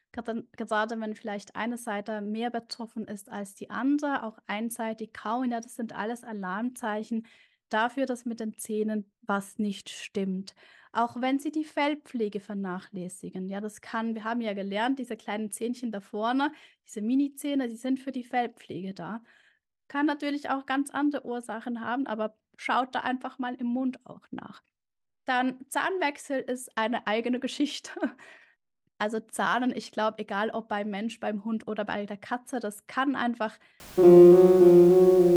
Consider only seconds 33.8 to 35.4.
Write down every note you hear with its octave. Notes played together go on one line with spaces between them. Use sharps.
F#3
F3
F#3
F3
F#3
F3